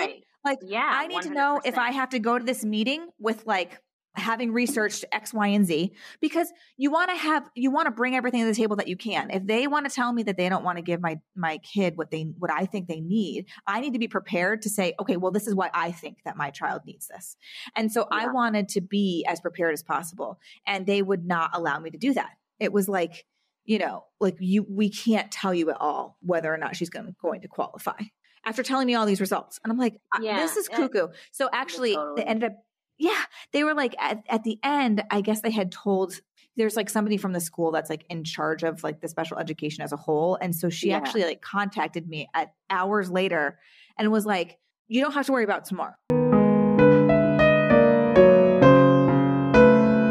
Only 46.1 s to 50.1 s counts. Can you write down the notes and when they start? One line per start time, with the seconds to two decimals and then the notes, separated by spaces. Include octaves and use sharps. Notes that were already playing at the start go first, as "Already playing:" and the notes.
Already playing: D#3 B3
46.32 G#3
46.78 D3 B4
47.09 E5
47.25 D3
47.39 D#5
47.70 A#3 D5
48.16 F#3 C#5
48.62 C#3 C5
49.08 C#3
49.54 A3 B4